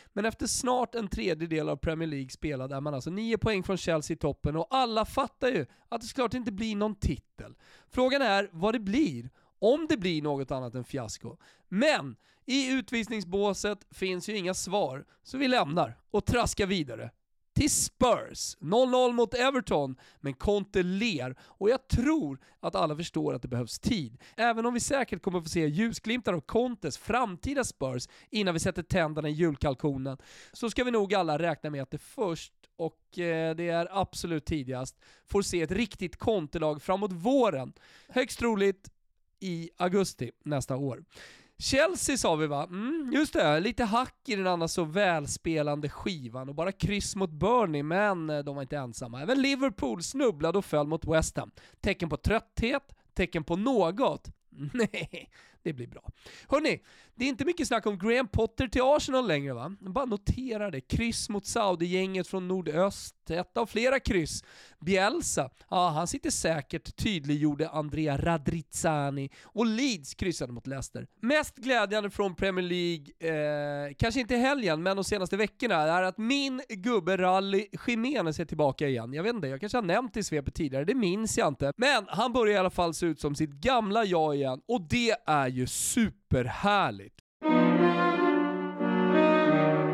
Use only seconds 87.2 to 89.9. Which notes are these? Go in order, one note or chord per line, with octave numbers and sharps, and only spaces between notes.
F3 B3 D4 D#4
F4
F#3 D4
F#3 A#3 D4
D#4
D#3 F#3 D4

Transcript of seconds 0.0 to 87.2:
men efter snart en tredjedel av Premier League spelad är man alltså 9 poäng från Chelsea i toppen och alla fattar ju att det såklart inte blir någon titel. Frågan är vad det blir om det blir något annat än fiasko. Men i utvisningsbåset finns ju inga svar, så vi lämnar och traskar vidare till Spurs. 0-0 mot Everton, men Conte ler och jag tror att alla förstår att det behövs tid. Även om vi säkert kommer få se ljusglimtar av Contes framtida Spurs innan vi sätter tänderna i julkalkonen, så ska vi nog alla räkna med att det först och eh, det är absolut tidigast, får se ett riktigt Conte-lag framåt våren. Högst troligt i augusti nästa år. Chelsea sa vi va? Mm, just det, lite hack i den annars så välspelande skivan och bara kryss mot Burnley, men eh, de var inte ensamma. Även Liverpool snubblade och föll mot West Ham. Tecken på trötthet, tecken på något. Nej, det blir bra. Hörni, det är inte mycket snack om Graham Potter till Arsenal längre va? Bara notera det. Kryss mot Saudi-gänget från nordöst. Ett av flera kryss. Bielsa, ja han sitter säkert, tydliggjorde Andrea Radrizzani. Och Leeds kryssade mot Leicester. Mest glädjande från Premier League, eh, kanske inte helgen, men de senaste veckorna, är att min gubbe Rally Jiménez är tillbaka igen. Jag vet inte, jag kanske har nämnt det i svepet tidigare, det minns jag inte. Men han börjar i alla fall se ut som sitt gamla jag igen och det är ju superhärligt.